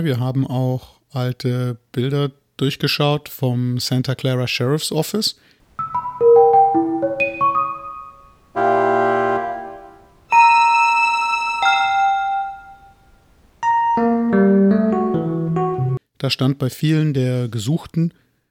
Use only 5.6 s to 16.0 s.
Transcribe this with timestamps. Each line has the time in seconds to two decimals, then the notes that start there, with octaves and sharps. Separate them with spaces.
5.79 E6
5.95 B5
6.21 A#4
6.36 G5
6.53 G5
6.75 E4
7.02 C#5
7.20 D#7
7.41 C#6
7.55 D#6
8.56 A#2 E4 F4 G4
10.32 A#5 E6 D#7
11.62 G5 F6
13.63 A#5
13.97 A#3
14.33 G3
14.71 A3
14.93 F#4
15.14 E3
15.56 F#4
15.78 C3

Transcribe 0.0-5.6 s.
Wir haben auch alte Bilder durchgeschaut vom Santa Clara Sheriff's Office.